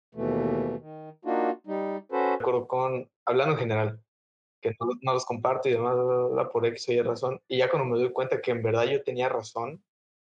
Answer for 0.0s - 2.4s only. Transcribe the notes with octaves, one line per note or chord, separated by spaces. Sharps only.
D#2 B2 E3 A3
D#3
A#3 D4 D#4 F4 F#4
G3 D#4
C#4 F#4 A4 B4 C5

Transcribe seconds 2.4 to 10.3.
acuerdo con, hablando en general, que no, no los comparto y demás, por X o Y razón. Y ya cuando me doy cuenta que en verdad yo tenía razón,